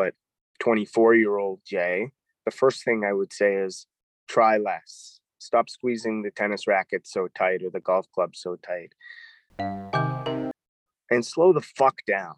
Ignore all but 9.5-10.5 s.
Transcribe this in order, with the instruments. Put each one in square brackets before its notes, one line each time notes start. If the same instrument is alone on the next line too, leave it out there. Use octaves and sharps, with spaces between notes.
[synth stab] G2 [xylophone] F5
[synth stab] C3 D#3 [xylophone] G#5 D6 G6
[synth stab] C3 D#3 [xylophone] A#4